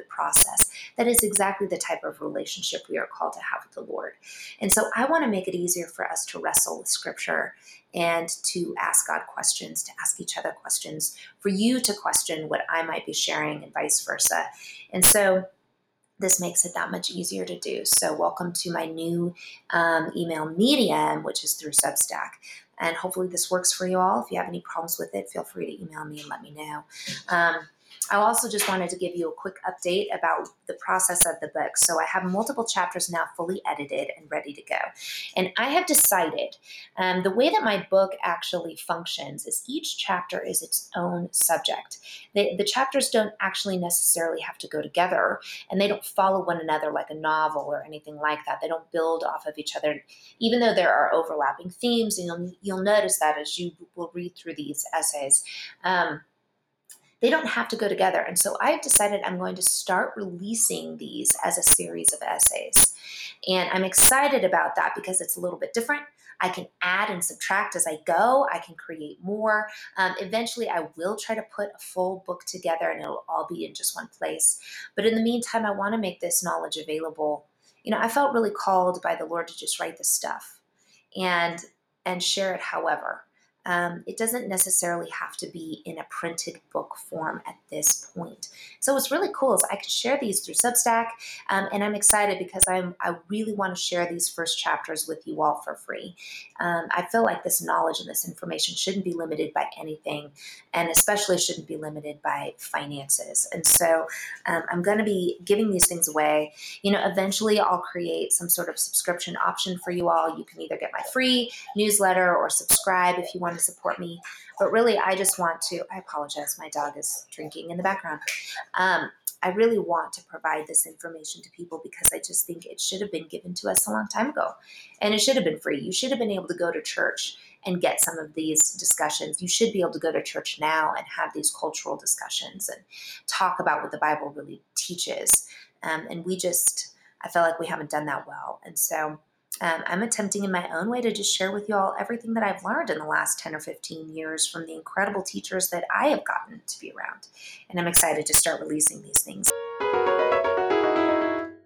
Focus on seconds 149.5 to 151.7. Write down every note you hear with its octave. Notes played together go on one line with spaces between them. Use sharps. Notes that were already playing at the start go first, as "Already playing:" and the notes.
Already playing: A#4 C#5
G#4 B4
F#4 A#4
A#4 C#5
B4 D#5
C#5 E5
A#4 C#5
F#4 A#4
E4 G#4
D#4 F#4
E4
D#4
E4